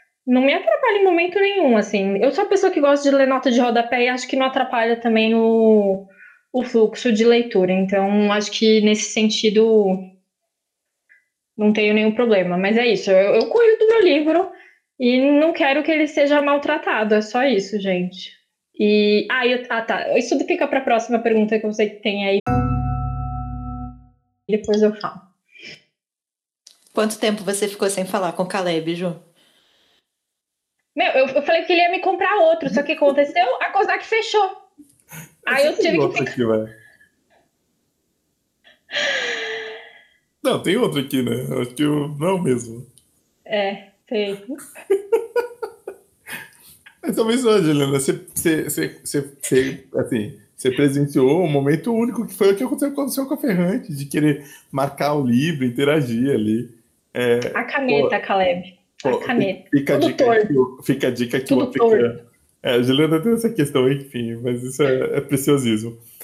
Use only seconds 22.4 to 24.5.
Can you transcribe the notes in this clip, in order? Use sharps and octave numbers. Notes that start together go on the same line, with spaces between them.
A#1 G2 C3 B3 F#5 E6